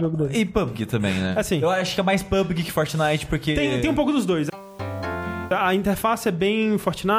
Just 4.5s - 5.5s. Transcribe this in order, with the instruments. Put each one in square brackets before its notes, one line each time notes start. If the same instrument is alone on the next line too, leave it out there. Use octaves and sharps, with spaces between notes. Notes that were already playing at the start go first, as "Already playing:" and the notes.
[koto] G3
[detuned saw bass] G2 [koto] G3 C4 [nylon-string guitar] C#4 G4 E5
[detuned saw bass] F2 [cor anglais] F4 [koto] F#4 A4 G#5
[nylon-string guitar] F#3 A3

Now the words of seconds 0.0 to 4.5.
jogo dele. E PUBG também, né? Assim. Eu acho que é mais PUBG que Fortnite, porque... Tem, tem um pouco dos dois.